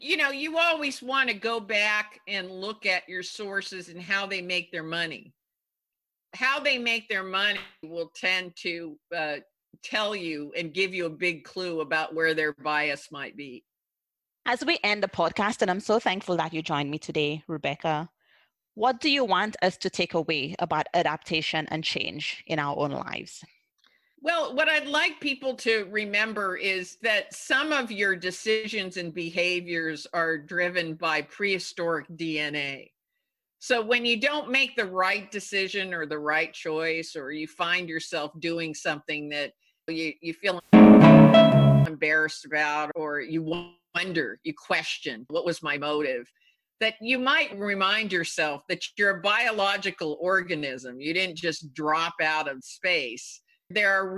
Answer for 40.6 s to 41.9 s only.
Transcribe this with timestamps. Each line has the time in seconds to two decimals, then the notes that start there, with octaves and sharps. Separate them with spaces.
40.73 F#3 G#3 A3 C4 D4 D#4
41.00 B1 D#3 A3 C#4 E5 B5
41.34 E5
41.52 C#2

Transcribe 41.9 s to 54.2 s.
embarrassed about, or you wonder, you question, what was my motive? That you might remind yourself that you're a biological organism. You didn't just drop out of space. There are,